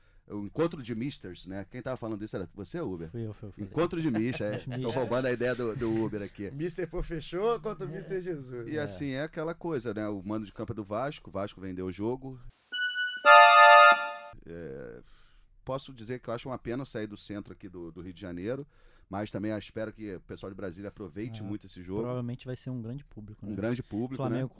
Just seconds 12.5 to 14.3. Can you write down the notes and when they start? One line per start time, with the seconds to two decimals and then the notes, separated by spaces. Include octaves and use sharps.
12.73 F#6
13.25 D5 F5 A5 D#6 F6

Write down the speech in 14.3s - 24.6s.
é, Posso dizer que eu acho uma pena sair do centro aqui do, do Rio de Janeiro, mas também espero que o pessoal de Brasília aproveite É, muito esse jogo. Provavelmente vai ser um grande público, né? Um grande público, O Flamengo né?